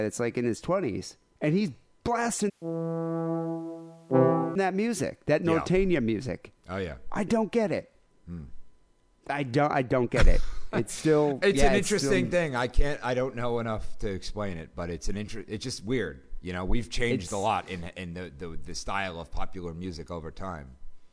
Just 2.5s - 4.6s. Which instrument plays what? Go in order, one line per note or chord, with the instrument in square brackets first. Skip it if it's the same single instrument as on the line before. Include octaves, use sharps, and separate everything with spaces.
[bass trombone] E3
[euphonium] C3 [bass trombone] E3